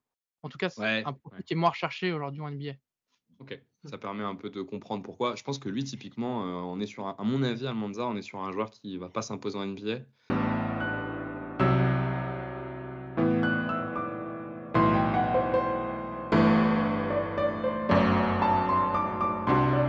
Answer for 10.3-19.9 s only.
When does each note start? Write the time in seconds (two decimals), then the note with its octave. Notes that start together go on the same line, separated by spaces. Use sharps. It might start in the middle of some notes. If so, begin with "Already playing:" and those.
Already playing: A1 A2 G3 B3 D4
10.80 F#6
11.59 C2 C3 F#3 E6
13.17 A2 E3 B3
13.43 F#6
13.69 E6
13.96 D6
14.74 B1 A2 E3 C6
14.94 G5
15.14 F#5
15.34 C5
15.54 C5
16.32 G1 G2 E3 A3
17.10 D5
17.38 D5
17.64 C5
17.89 G1 F#2 F#3 A3 D5
18.42 A5
18.69 C6
18.94 D6
19.21 D6
19.47 C2 C3 G3 D4 F#4 C6
19.73 D5